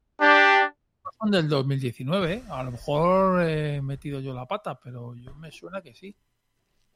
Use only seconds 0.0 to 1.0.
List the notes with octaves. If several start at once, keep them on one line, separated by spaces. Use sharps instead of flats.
D4 G4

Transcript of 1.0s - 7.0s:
Son del 2019. ¿eh? A lo mejor he metido yo la pata, pero yo me suena que sí.